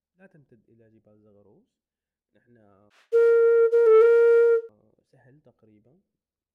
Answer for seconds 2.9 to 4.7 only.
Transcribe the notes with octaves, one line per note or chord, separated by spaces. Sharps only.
A#4
A#4
A4
A#4